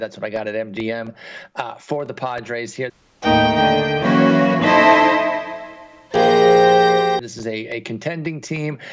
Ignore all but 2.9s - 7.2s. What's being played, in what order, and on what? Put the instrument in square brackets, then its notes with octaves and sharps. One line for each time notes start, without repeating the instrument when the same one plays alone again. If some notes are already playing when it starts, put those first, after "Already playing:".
[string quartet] D#2 A2 A3 D#4 A#4 G5
D3 G5
E3 F#3 A#3 C#4 F#4 C#5
D#4 E4 A4 C5 D#5 E5
[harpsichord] A#1 [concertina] G4 [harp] G#4 [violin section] C5 G6 A#6